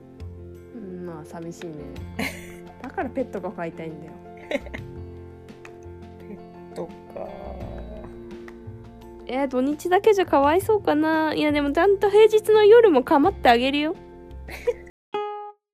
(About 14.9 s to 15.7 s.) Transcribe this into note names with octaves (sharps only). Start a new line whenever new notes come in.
G#4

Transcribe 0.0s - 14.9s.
うんまあ寂しいね。だからペットが飼いたいんだよ。とか。えー、土日だけじゃかわいそうかな。いやでもちゃんと平日の夜も構ってあげるよ。